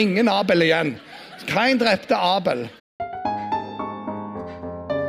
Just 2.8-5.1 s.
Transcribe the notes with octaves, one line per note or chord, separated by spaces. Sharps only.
F5
F#5
G#2 G#5
G#2 A5
G#2 C#6
G#2
F2
F2
C#3 D5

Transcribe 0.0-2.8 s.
Ingen Abel igjen. Kain drepte Abel.